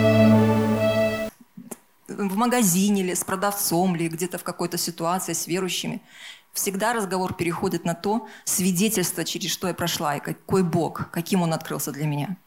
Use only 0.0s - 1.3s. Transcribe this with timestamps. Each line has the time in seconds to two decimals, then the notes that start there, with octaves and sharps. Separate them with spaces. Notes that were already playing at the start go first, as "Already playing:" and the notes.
Already playing: A2 A3 D4 E5
0.35 A4
0.76 E5